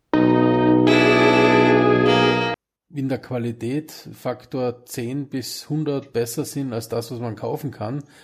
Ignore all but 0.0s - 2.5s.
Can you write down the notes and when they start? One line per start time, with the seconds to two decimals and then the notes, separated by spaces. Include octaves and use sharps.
0.13 B1 D#4
0.87 D4 E4 G#4
2.05 A#3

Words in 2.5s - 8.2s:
in der Qualität Faktor 10 bis 100 besser sind als das, was man kaufen kann,